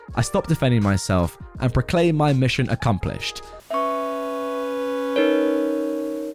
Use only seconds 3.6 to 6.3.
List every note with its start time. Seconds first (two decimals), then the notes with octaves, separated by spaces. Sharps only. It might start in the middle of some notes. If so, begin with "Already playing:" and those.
3.71 C#4 B4 E5 C#6
5.16 D#4 A#4 C#5